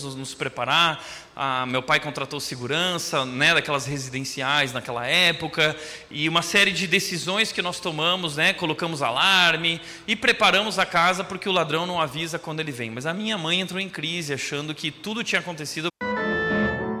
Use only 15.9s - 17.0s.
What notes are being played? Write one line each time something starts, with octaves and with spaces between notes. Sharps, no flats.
G#2 B4
F3 G#3 D4 A4
A1
G#2 G#3 C#4 F4
B1
A2 F#3 A3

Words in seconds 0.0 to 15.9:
a nos preparar. Ah, meu pai contratou segurança, né, daquelas residenciais naquela época, e uma série de decisões que nós tomamos, né, colocamos alarme e preparamos a casa porque o ladrão não avisa quando ele vem. Mas a minha mãe entrou em crise achando que tudo tinha acontecido